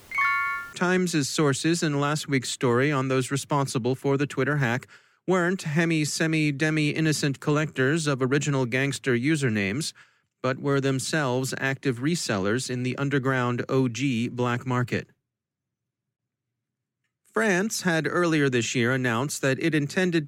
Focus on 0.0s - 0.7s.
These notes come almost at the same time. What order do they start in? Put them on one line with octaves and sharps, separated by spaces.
C7 C#7 C#6 A6 F6